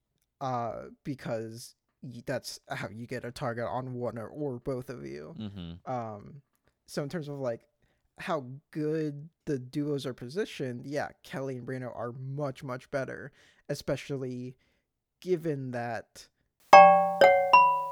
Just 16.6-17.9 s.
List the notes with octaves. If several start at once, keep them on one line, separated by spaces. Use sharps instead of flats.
D5 G5 A#5 C#6
C#5 F#5
B5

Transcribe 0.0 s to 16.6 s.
uh, because that's how you get a target on one or, or both of you. Mm-hmm. Um, so in terms of like how good the duos are positioned, yeah, Kellie and Brando are much much better, especially given that,